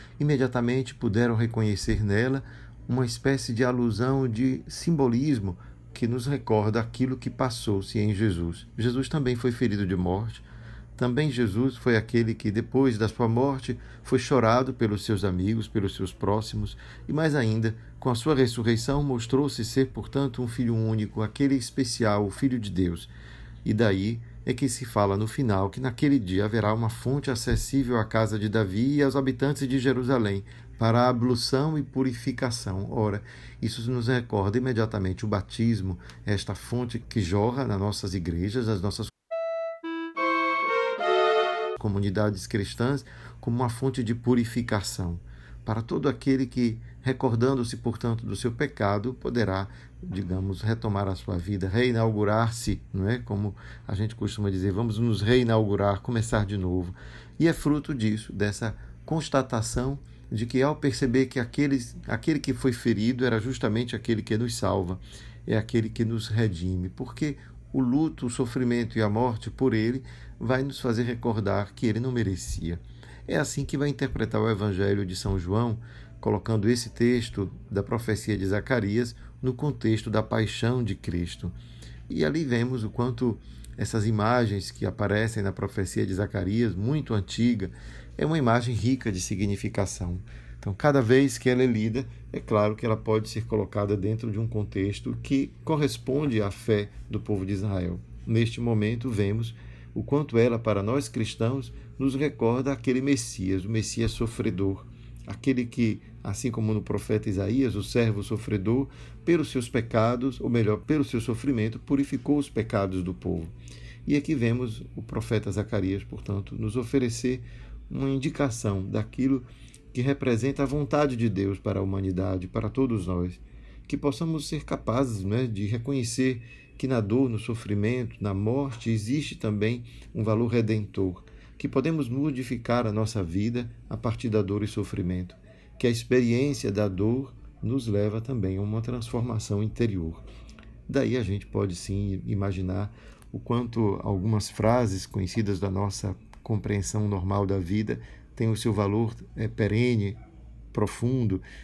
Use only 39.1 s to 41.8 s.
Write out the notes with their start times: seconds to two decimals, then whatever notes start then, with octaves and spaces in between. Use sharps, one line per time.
39.32 E5
39.84 E4
40.17 E4 C5 C#6
40.68 A#4 C5
41.00 F#4 A4 D#5 F5